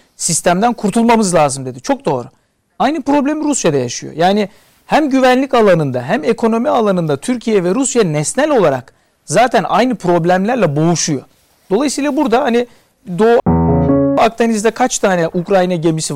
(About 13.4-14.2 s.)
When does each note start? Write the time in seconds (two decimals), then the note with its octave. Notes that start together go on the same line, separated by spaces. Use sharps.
13.46 E2
13.68 C#3
13.89 C#4